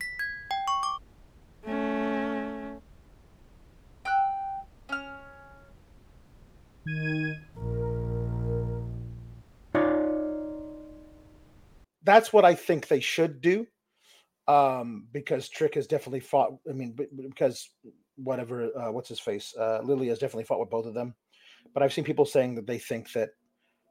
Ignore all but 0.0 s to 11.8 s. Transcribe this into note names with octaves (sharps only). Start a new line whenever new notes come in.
B6
G#6
G5
C#6
D6
A3 C#4
G5 E6 F#6
C#4 F6
D#3 G#6 D#7
A#1 A#4
D#4 F4 C#5 D5